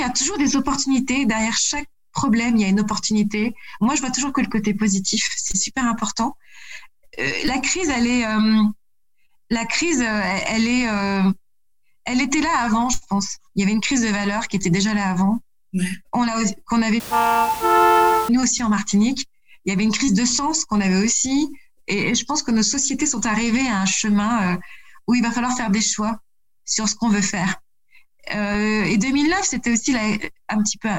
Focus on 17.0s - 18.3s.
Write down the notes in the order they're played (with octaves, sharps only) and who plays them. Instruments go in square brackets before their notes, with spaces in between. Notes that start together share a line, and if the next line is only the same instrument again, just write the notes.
[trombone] A#3 [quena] A5
[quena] F4 [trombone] A4